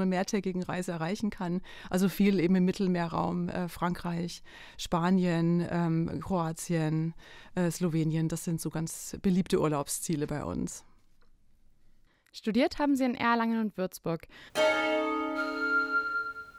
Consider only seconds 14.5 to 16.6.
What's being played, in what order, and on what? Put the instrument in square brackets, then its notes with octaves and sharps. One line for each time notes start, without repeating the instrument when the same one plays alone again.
[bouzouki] C#4 D#4 A4
[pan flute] F6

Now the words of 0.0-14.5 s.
einer mehrtägigen Reise erreichen kann. Also viel eben im Mittelmeerraum, äh, Frankreich, Spanien, ähm, Kroatien, äh, Slowenien. Das sind so ganz beliebte Urlaubsziele bei uns. Studiert haben Sie in Erlangen und Würzburg.